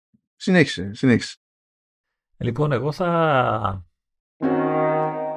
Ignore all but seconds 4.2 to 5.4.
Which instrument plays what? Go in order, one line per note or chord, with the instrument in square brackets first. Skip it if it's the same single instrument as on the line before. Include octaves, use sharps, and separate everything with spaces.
[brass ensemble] D#3 [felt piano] C4 C#4 F#4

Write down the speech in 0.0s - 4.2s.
Συνέχισε, συνέχισε. Λοιπόν, εγώ θα,